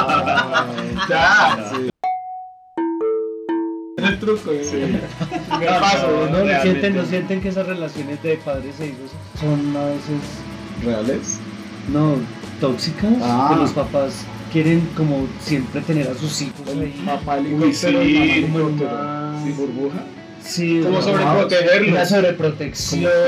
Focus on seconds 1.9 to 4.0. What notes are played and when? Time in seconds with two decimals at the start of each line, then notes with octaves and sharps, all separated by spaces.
2.04 F#5
2.78 E4
3.01 A4
3.49 E4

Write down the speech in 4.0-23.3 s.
es el truco. ¿eh? No, Pero no, ¿no realmente. sienten, ¿no sienten que esas relaciones de padres e hijos son a veces ¿Reales? no tóxicas? Ah. Que los papás quieren como siempre tener a sus hijos ahí. Papá Uy, helicóptero, sí, mamá más- Sí, burbuja. Sí, Como no, sobreprotegerlos. Una sobreprotección.